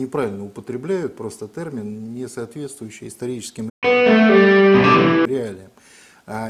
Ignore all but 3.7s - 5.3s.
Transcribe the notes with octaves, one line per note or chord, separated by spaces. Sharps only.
B3
A3
G3
B2
D3
E3